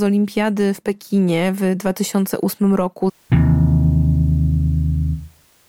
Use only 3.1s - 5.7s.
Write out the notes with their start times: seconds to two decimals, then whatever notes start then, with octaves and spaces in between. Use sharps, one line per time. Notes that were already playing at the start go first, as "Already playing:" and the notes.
3.32 D#2 C3 E3